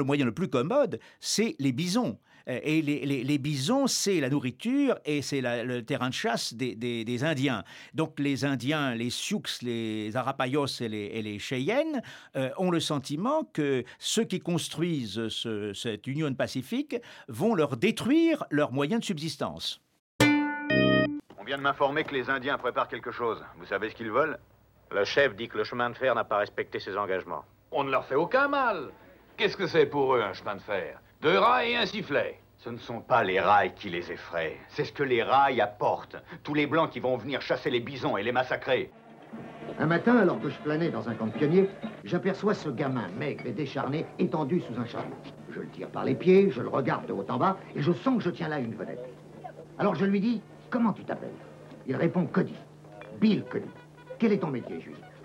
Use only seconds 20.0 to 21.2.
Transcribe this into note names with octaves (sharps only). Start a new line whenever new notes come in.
D4
C2 D#5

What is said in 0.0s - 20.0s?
le moyen le plus commode, c'est les bisons. Et les, bisons, c'est la nourriture et c'est le terrain de chasse des, Indiens. Donc les Indiens, les Sioux, les Arapayos et les, Cheyennes euh, ont le sentiment que ceux qui construisent cette Union Pacifique vont leur détruire leurs moyens de subsistance.